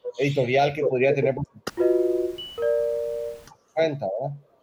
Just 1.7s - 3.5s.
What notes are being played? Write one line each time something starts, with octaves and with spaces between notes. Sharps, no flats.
F4 F#4 B4 D#5
F#7
A#4 D5